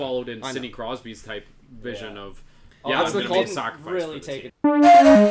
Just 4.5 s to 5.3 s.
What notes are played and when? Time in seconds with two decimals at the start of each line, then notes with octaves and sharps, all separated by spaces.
4.64 D4
4.84 F5
4.94 C#4
5.04 D#5
5.15 G#3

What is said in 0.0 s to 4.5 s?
followed in Sidney Crosby's type vision Yeah. of Oh, yeah, that's I'm the going to call- make a sacrifice really for the take a